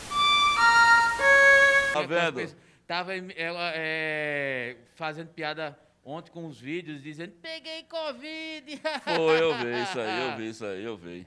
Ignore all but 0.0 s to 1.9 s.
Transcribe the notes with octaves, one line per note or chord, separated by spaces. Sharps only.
D6
A#5 F6
C#5